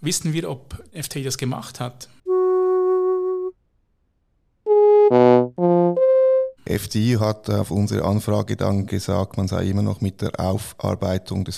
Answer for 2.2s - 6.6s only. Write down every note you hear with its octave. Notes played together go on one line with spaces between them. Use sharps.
F#4
G#4
B2
F3
C5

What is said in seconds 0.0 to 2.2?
Wissen wir, ob FTI das gemacht hat?